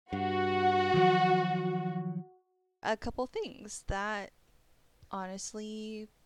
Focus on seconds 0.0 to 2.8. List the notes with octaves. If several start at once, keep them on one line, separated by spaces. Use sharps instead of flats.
G2 F#4
D#3 F3 F#3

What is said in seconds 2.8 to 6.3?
a couple things that honestly